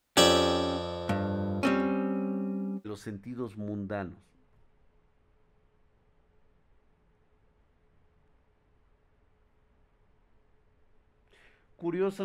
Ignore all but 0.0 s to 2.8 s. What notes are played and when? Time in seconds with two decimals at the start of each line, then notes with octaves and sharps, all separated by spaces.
0.17 F2 C#4 G4 D5 E5
1.09 G2
1.63 G3 C4 C#4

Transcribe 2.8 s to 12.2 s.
los sentidos mundanos. Curiosa